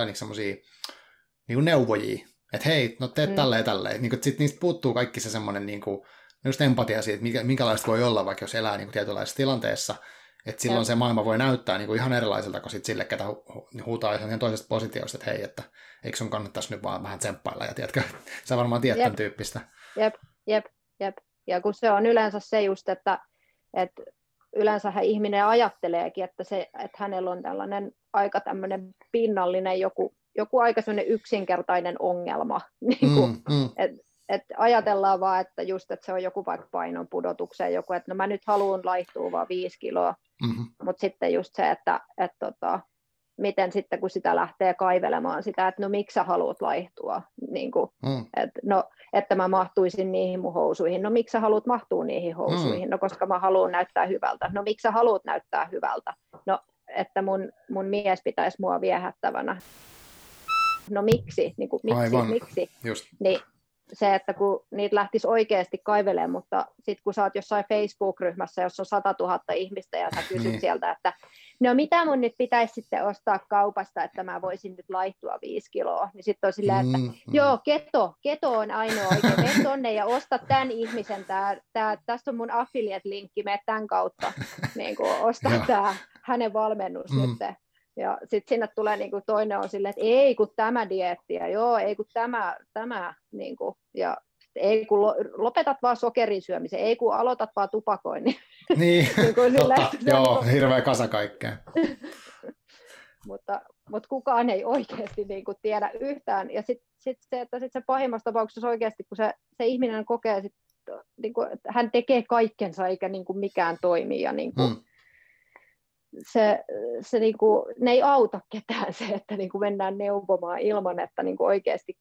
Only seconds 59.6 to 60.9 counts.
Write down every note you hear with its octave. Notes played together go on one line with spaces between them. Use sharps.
E6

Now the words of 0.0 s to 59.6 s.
niin semmoisia niin neuvojia, että hei, no teet mm. tälleen tälleen. Niin sitten niistä puuttuu kaikki se semmoinen niin kuin, just empatia siitä, mikä, minkälaista voi olla, vaikka jos elää niin kuin tietynlaisessa tilanteessa. Että silloin ja. se maailma voi näyttää niin kuin ihan erilaiselta kuin sit sille, ketä hu- huutaa ihan toisesta positiosta, että hei, että eikö sun kannattaisi nyt vaan vähän tsemppailla. Ja tiedätkö, sä varmaan tiedät tämän tyyppistä. Jep, jep, jep. Ja kun se on yleensä se just, että, että yleensä ihminen ajatteleekin, että, se, että hänellä on tällainen aika tämmöinen pinnallinen joku joku aika yksinkertainen ongelma. Niin kuin, mm, mm. Et, et ajatellaan vaan, että just, että se on joku vaikka painon pudotukseen, joku, että no mä nyt haluan laihtua vaan viisi kiloa, mm-hmm. mutta sitten just se, että et tota, miten sitten kun sitä lähtee kaivelemaan sitä, että no miksi sä haluat laihtua, niin kuin, mm. et, no, että mä mahtuisin niihin mun housuihin, no miksi sä haluat mahtua niihin housuihin, mm. no koska mä haluan näyttää hyvältä, no miksi sä haluat näyttää hyvältä, no että mun, mun mies pitäisi mua viehättävänä.